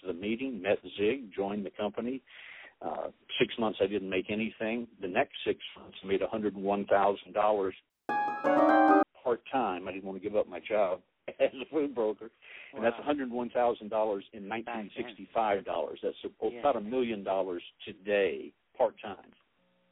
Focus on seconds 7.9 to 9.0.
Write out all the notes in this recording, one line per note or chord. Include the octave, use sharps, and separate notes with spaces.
G#5 D6
E6
D4 C#5 F#5
D#4 D#5 E5 D6
G5 C6
D4 G4 D#6